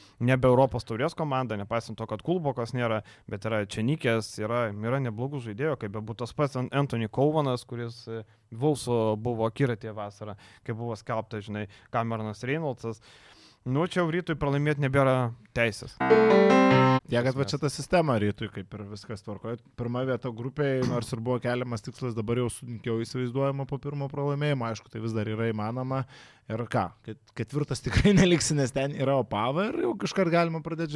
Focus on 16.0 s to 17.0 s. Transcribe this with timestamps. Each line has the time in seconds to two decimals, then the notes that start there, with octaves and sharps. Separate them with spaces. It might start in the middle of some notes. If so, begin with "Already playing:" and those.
Already playing: C2
16.10 A3
16.30 G3
16.50 C4
16.71 C3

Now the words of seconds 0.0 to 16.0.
nebe Europos taurės komanda, nepaisant to, kad Kulbokas nėra, bet yra Čenikės, yra, yra neblogų žaidėjų, kaip bebūtų tas pats Anthony Kauvanas, kuris Vulso buvo akiratė vasarą, kai buvo skelbta, žinai, Cameronas Reynoldsas. Nu, čia jau rytui pralaimėti nebėra teisės.